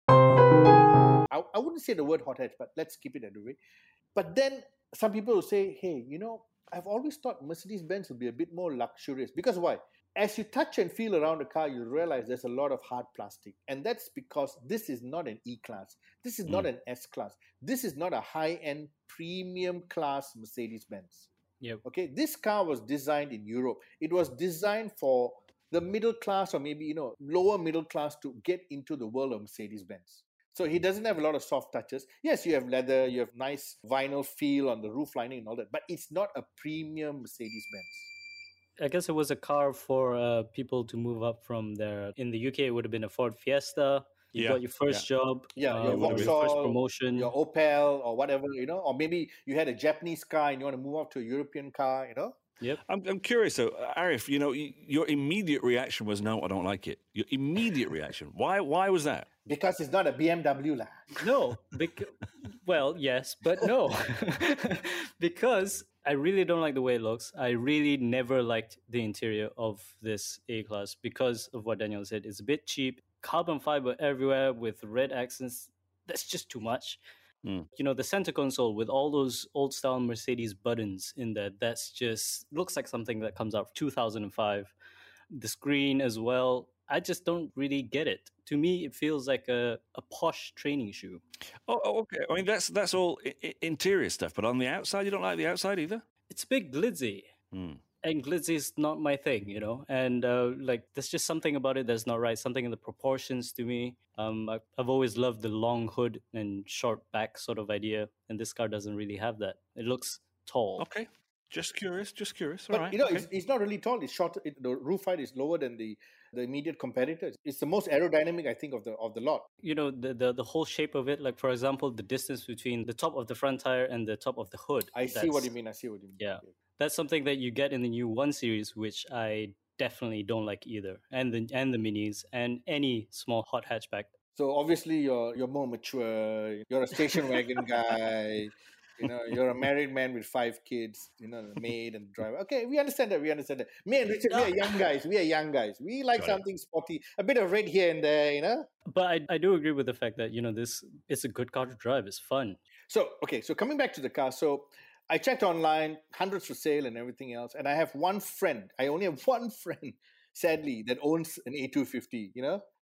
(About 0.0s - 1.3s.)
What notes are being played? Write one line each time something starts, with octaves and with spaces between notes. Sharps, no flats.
C3 C5 C6
C3
B4 B5
D#3
G#4 G#5
D#3
C3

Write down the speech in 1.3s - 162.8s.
I, I wouldn't say the word hot hatch, but let's keep it anyway. But then some people will say, hey, you know, I've always thought Mercedes Benz would be a bit more luxurious. Because why? As you touch and feel around the car, you'll realize there's a lot of hard plastic. And that's because this is not an E class. This is mm. not an S class. This is not a high end premium class Mercedes Benz. Yep. Okay, this car was designed in Europe. It was designed for the middle class or maybe you know lower middle class to get into the world of Mercedes Benz. So he doesn't have a lot of soft touches. Yes, you have leather, you have nice vinyl feel on the roof lining and all that, but it's not a premium Mercedes Benz. I guess it was a car for uh, people to move up from there. In the UK, it would have been a Ford Fiesta you yeah. got your first yeah. job, yeah, uh, your Vauxhall, first promotion, your Opel or whatever, you know, or maybe you had a Japanese car and you want to move up to a European car, you know. Yep. I'm, I'm curious though, Arif. You know, your immediate reaction was no, I don't like it. Your immediate reaction. Why? Why was that? Because it's not a BMW, lah. No. Bec- well, yes, but no. because I really don't like the way it looks. I really never liked the interior of this A class because of what Daniel said. It's a bit cheap, carbon fiber everywhere with red accents. That's just too much. Mm. You know, the center console with all those old style Mercedes buttons in there, that's just looks like something that comes out of 2005. The screen as well, I just don't really get it. To me, it feels like a, a posh training shoe. Oh, oh okay. I mean, that's that's all I- interior stuff, but on the outside, you don't like the outside either. It's a bit glitzy. Mm and glitzy is not my thing, you know. And uh, like, there's just something about it that's not right. Something in the proportions to me. Um, I, have always loved the long hood and short back sort of idea, and this car doesn't really have that. It looks tall. Okay, just curious, just curious. All but right. you know, okay. it's, it's, not really tall. It's short. It, the roof height is lower than the the immediate competitors. It's the most aerodynamic, I think, of the of the lot. You know, the the, the whole shape of it. Like for example, the distance between the top of the front tire and the top of the hood. I see what you mean. I see what you mean. Yeah, that's something that you get in the new One series, which I definitely don't like either, and the and the minis and any small hot hatchback. So obviously you're you're more mature. You're a station wagon guy. You know, you're a married man with five kids. You know, the maid and the driver. Okay, we understand that. We understand that. Me and Richard, we are young guys. We are young guys. We like Got something it. sporty, a bit of red here and there. You know. But I, I do agree with the fact that you know this it's a good car to drive. It's fun. So okay, so coming back to the car, so I checked online, hundreds for sale and everything else. And I have one friend, I only have one friend, sadly, that owns an A250, you know?